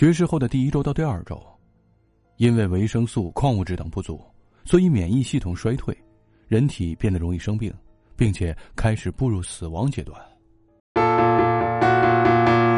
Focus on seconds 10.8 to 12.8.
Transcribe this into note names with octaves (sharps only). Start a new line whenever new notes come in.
A#2 A4
A#2
A#2
A#2
A#2 F#4
A#2
A#2
A#2